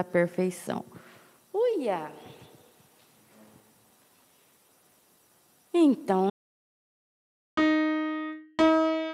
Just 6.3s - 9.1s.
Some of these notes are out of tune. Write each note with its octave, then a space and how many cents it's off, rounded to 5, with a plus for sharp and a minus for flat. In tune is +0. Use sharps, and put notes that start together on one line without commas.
D#4 -5
D#4 +45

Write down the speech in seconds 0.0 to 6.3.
perfeição. Uia! Então,